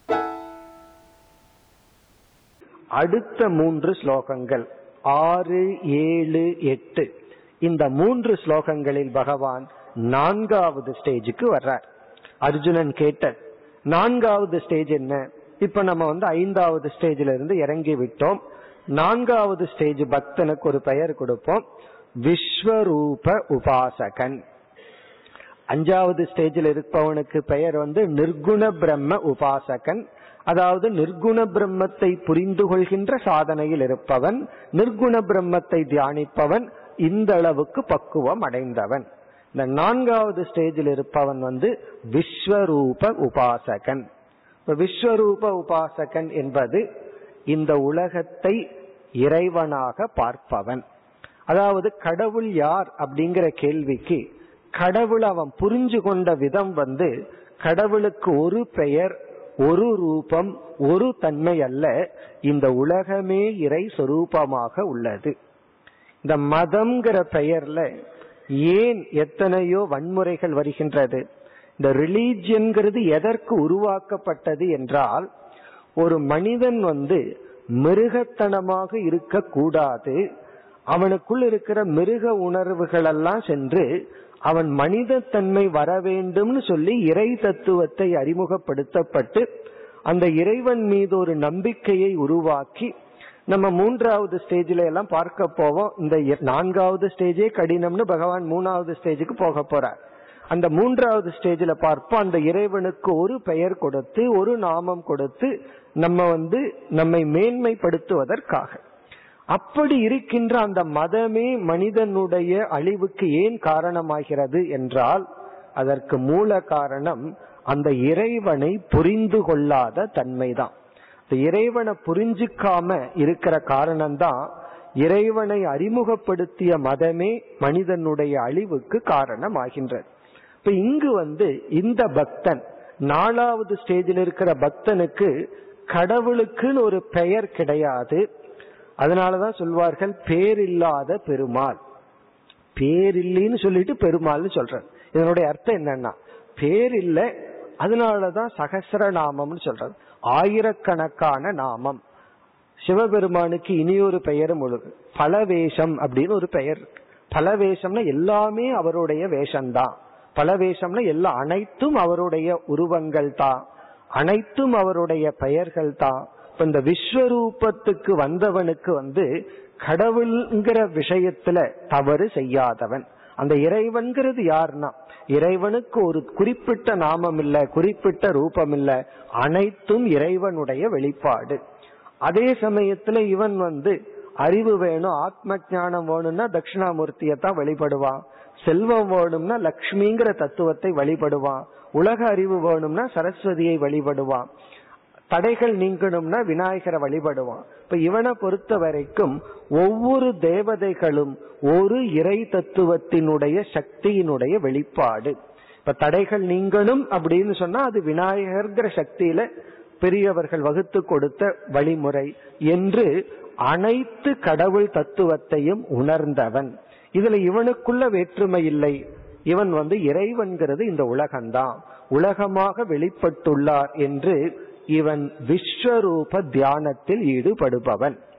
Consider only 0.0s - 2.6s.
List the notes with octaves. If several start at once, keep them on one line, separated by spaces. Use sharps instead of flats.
E4 A4 E5 F#5 G#5